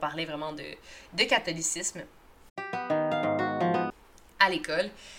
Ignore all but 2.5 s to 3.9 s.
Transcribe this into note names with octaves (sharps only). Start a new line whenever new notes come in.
G4
B3
D#3
F5
G#2
F#4
F3
B3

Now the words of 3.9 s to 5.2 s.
à l'école.